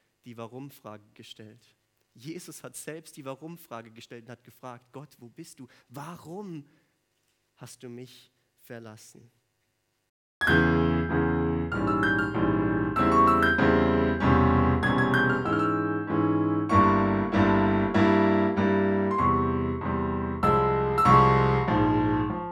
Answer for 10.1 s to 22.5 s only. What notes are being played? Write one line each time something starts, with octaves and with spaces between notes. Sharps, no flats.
G#6
E2 C#3 E3 G6
E2 C#3 E3
A#1 G#2 E3 G3 C#4 F6
E6
G6
F6
A#1 G#2 E3 G3 C#4
E2 C#3 G3 C4 E4 E6
C#6
E6
G6
E2 C#3 G3 C4 E4
E1 E2 C3 G3 C#4
E1 E2 C3 G3 C#4 G#6
G#6
G6
F6
G#2 E3 G#3 C#4 E6
F6
E6
G#2 E3 G#3 C#4
G1 G2 G3 A#3 E4 C#6
G1 G2 G3 A#3 E4
G2 G3 A#3 E4
G2 G3 A#3 E4
C6
E2 C3 G3 C#6
E2 C3 G3
C2 C3 F3 G#3 E6
E6
C2 C3 F3 G#3 C#6
A#1 G#2 F3
F3